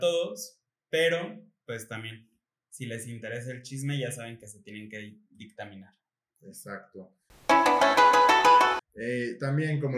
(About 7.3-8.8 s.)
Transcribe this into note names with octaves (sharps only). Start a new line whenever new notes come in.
C#4 E4
B3 D4
A3 C#4
G#4 B4
G#4 B4
F#4 A4
G#4 B4
F#4 A4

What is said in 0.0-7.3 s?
todos, pero pues también, si les interesa el chisme, ya saben que se tienen que dictaminar. Exacto.